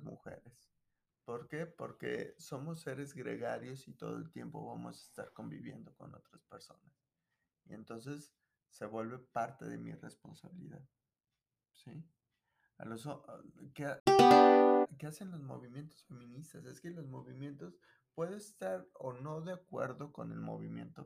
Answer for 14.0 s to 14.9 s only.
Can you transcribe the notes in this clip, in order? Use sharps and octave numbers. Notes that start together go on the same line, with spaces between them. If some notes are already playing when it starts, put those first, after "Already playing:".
G4
B3
D4